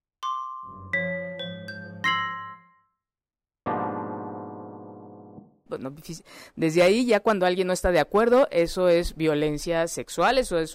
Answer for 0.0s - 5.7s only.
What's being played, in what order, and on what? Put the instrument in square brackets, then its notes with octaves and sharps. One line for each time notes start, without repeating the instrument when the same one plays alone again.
[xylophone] C6 D6
[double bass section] F#1 G2
[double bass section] F3 [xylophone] C#5 [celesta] B6
[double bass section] G#2 F3 [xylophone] C5
[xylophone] G6
[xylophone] C6 E6 G#6 [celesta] A#6 C7 F#7
[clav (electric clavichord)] G#2 B2 F3 A#3 D4 G4